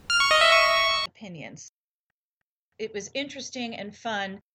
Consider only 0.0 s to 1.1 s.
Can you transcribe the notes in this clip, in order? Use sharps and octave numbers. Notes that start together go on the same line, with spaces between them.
F6
C#6
D#5
E5
C#6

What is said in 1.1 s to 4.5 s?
opinions. It was interesting and fun